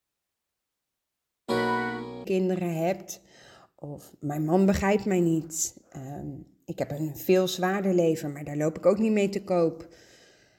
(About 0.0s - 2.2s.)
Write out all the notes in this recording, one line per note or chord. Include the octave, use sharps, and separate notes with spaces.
B1 A#3 C#4 D#4 F#4 A#4 B5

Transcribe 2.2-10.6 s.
kinderen hebt. Of mijn man begrijpt mij niet. Um, ik heb een veel zwaarder leven, maar daar loop ik ook niet mee te koop.